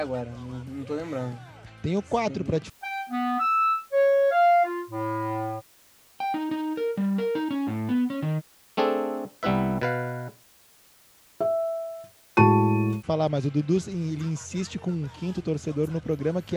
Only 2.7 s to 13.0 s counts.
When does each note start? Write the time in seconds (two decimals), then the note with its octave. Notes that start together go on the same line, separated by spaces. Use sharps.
2.83 G5
3.10 B3
3.40 E6
3.93 C#5
4.31 F5
4.65 F4
4.90 A2
6.20 G5
6.34 D#4
6.51 D#4
6.77 A#4
6.97 G3
7.18 A#4
7.35 D#4
7.51 C#4
7.67 A2
7.89 B3
8.10 C#4
8.22 D#3
8.77 A3 C4 D4 G#4 A4
9.43 C2 G3 B3 E4 B4 E5
9.81 B2 B4 F5
11.40 E5
12.37 A2 G#3 F#4 A5 C#6 D#7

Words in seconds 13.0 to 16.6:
falar, mas o Dudu ele insiste com um quinto torcedor no programa que,